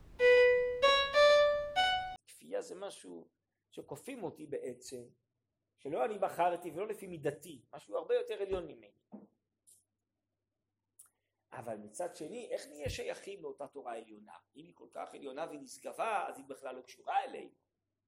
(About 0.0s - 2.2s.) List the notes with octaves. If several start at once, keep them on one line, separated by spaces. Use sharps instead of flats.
B4
C#5
D5
F#5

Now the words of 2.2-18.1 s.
כפייה זה משהו שכופים אותי בעצם שלא אני בחרתי ולא לפי מידתי, משהו הרבה יותר עליון ממני. אבל מצד שני, איך נהיה שייכים לאותה תורה עליונה? אם היא כל כך עליונה ונשגבה, אז היא בכלל לא קשורה אלינו.